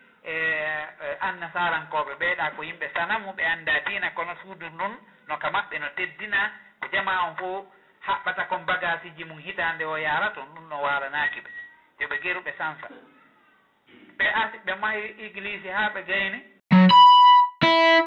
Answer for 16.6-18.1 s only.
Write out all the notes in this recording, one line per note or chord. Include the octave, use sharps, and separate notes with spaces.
F#3
B5
E4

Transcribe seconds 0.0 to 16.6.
e, e annasarankoɓe ɓeeɗa ko yimɓe sanamu ɓe annda dina kono suudu ndun no ka maɓɓe no teddina ko jama on fo haɓɓata kon bagage ji mum hitande o yaara ton ɗum no waranaki ɓe. Yoɓe geruɓe sansa. ɓe arti ɓe mahi église ha ɓe gayni